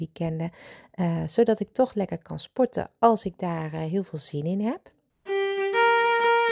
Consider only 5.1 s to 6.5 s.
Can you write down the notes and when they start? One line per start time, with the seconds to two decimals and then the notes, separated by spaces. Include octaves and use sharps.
5.28 G4
5.75 A#4
6.20 A#4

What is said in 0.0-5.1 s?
weekenden. Uh, zodat ik toch lekker kan sporten als ik daar heel veel zin in heb.